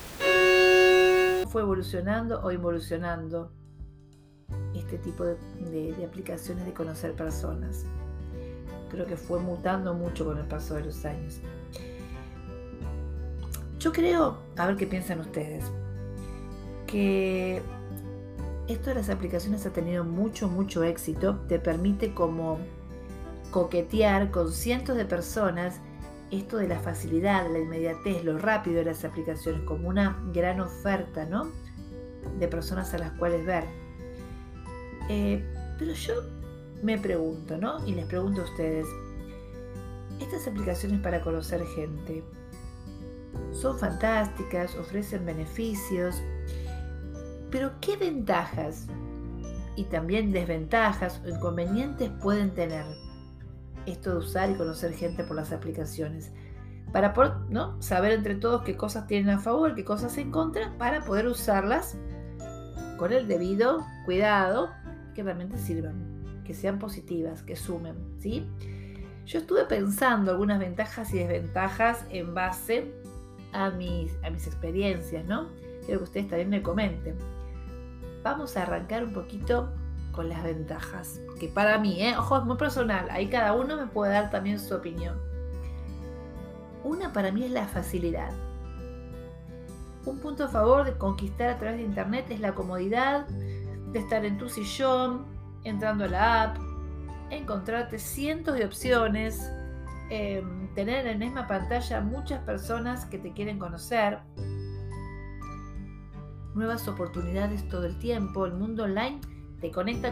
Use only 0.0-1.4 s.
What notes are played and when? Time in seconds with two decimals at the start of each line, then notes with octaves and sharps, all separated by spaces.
0.20 F#4 C#5